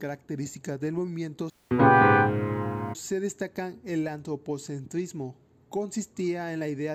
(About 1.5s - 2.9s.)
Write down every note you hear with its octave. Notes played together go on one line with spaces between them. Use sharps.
B2
A#2 C#3 B3 G4 B4 G5
G#2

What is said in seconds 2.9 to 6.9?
se destacan el antropocentrismo. Consistía en la idea